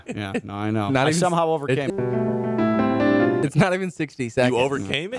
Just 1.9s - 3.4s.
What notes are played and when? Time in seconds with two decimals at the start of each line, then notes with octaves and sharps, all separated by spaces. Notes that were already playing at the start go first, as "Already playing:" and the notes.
Already playing: G3
1.98 B2
2.13 A3
2.28 B2
2.44 A3
2.58 A2 E4
2.74 G3
2.79 C4
2.90 A2
3.00 D4
3.06 G3
3.20 B2 F4